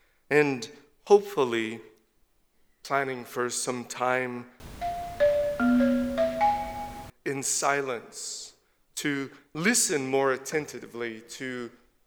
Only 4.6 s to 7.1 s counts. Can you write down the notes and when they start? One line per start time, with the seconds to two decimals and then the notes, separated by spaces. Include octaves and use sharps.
4.81 F5
5.20 D5
5.60 B3
5.80 C#5
6.18 E5
6.41 G#5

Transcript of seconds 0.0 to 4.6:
and hopefully planning for some time